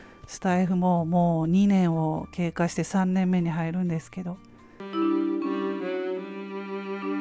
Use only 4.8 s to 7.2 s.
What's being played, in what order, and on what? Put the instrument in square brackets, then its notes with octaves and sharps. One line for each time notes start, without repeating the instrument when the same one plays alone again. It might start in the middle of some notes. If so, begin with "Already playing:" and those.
Already playing: [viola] G3
[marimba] E4
D4
[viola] G3 [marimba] C#4
[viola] F#3
G3
[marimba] D4